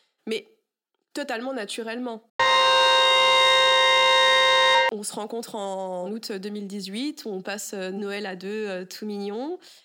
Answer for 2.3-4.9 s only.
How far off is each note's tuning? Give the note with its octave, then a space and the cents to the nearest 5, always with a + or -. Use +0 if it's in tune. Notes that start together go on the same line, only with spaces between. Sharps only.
C5 +5 A#5 +0